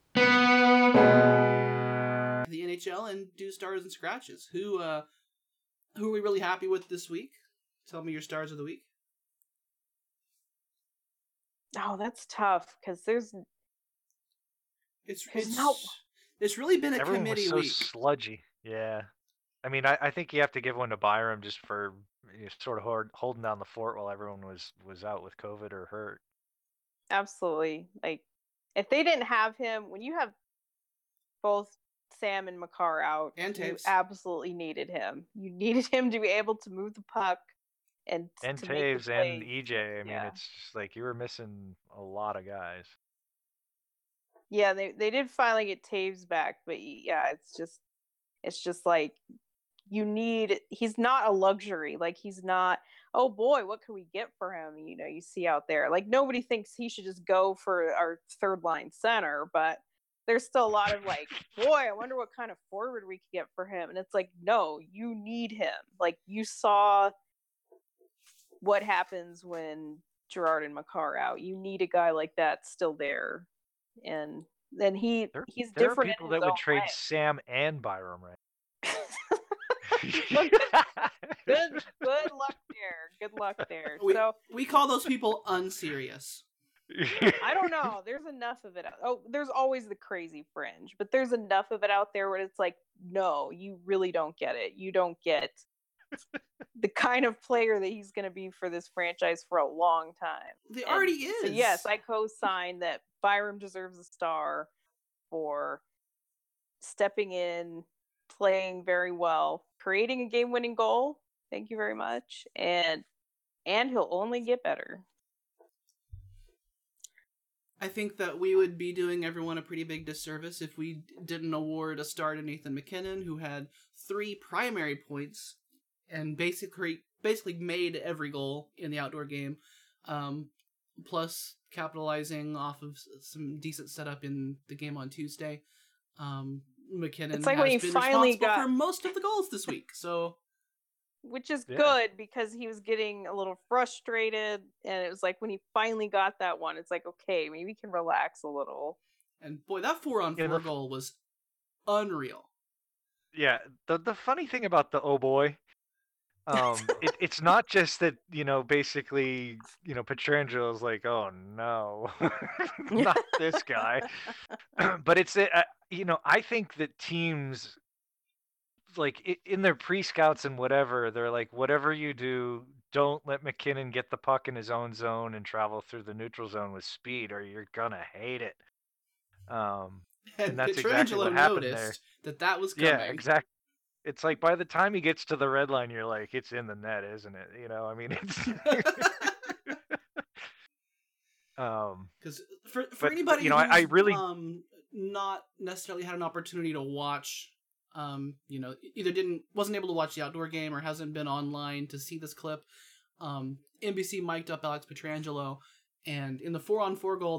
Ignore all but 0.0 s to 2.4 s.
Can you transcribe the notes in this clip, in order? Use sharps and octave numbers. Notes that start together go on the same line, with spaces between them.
B3
B2 G#3 B3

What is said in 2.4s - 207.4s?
to the NHL and do stars and scratches. Who uh, who are we really happy with this week? Tell me your stars of the week. Oh, that's tough because there's It's There's it's, no- it's really been a Everyone committee was so week. sludgy. Yeah. I mean, I, I think you have to give one to Byram just for you know, sort of hold, holding down the fort while everyone was was out with COVID or hurt. absolutely like if they didn't have him when you have both Sam and Makar out, And you Toews. absolutely needed him. You needed him to be able to move the puck and And to make the Toews and. EJ. I mean, Yeah. it's just like you were missing a lot of guys. Yeah, they they did finally get Toews back, but yeah, it's just it's just like you need he's not a luxury. Like he's not, oh boy, what can we get for him? You know, you see out there. Like nobody thinks he should just go for our third line center, but there's still a lot of like, boy, I wonder what kind of forward we could get for him. And it's like, no, you need him. Like you saw what happens when Girard and Makar out. You need a guy like that still there. And then he There, he's there are different. people that would trade way. Sam and Byram right. good good luck there. Good luck there. We, so we call those people unserious. I don't know. There's enough of it. Out- oh, there's always the crazy fringe, but there's enough of it out there where it's like, no, you really don't get it. You don't get the kind of player that he's going to be for this franchise for a long time. They And already is. So yes, I co-sign that Byram deserves a star for stepping in, playing very well, creating a game-winning goal. Thank you very much, and and he'll only get better. I think that we would be doing everyone a pretty big disservice if we didn't award a star to Nathan MacKinnon, who had three primary points and basically basically made every goal in the outdoor game, um, plus capitalizing off of some decent setup in the game on Tuesday. Um, MacKinnon It's like has when he been finally responsible got- for most of the goals this week. So which is Yeah. good because he was getting a little frustrated and it was like when he finally got that one it's like okay maybe he can relax a little and boy, that four on four the- goal was unreal. Yeah, the the funny thing about the oh boy, um, it, it's not just that you know basically you know Pietrangelo Pietrangelo's like oh no, not this guy, but it's uh, you know I think that teams like in their pre scouts and whatever they're like whatever you do don't let MacKinnon get the puck in his own zone and travel through the neutral zone with speed or you're gonna hate it. Um, And, that's exactly what happened noticed that that was coming. yeah, exactly. It's like by the time he gets to the red line, you're like, it's in the net, isn't it? You know, I mean, it's. um, Because for for But, anybody, you know, I- I really- um not necessarily had an opportunity to watch, um, you know, either didn't wasn't able to watch the outdoor game or hasn't been online to see this clip. Um, NBC mic'd up Alex Pietrangelo, and in the four on four goal